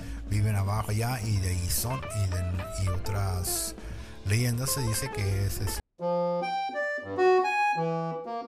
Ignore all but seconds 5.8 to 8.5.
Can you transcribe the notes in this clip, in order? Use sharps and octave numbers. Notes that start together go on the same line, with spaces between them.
F3
G5
D5
G2
F#4
G#5
E3
A#3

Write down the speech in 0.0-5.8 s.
viven abajo allá y de ahí son y, y otras leyendas se dice que ese es